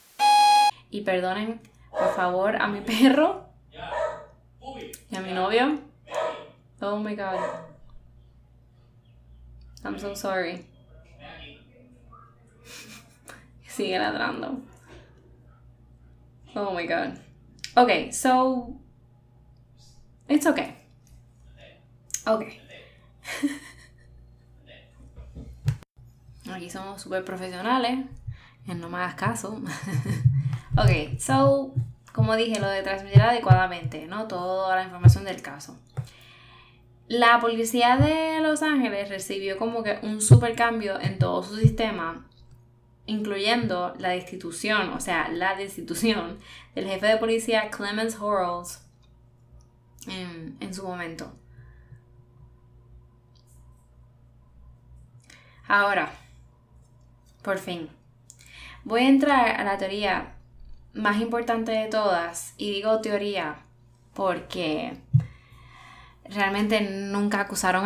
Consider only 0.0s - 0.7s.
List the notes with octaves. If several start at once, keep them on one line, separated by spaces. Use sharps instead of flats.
G#5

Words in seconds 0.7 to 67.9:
Y perdonen, por favor, a mi perro y a mi novio Oh my god. I'm so sorry. Sigue ladrando. Oh my god. Okay, so. It's okay. Okay. Aquí somos súper profesionales. No me hagas caso. ok, so, como dije, lo de transmitir adecuadamente, ¿no? Toda la información del caso. La policía de Los Ángeles recibió como que un super cambio en todo su sistema, incluyendo la destitución, o sea, la destitución del jefe de policía Clemens Horrells en, en su momento. Ahora, por fin, voy a entrar a la teoría más importante de todas, y digo teoría porque realmente nunca acusaron